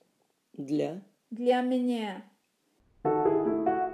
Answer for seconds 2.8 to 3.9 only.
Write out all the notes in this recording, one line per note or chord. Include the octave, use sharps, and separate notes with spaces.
D#3 F#4 A4
E4 G#4
A3 E4
F#4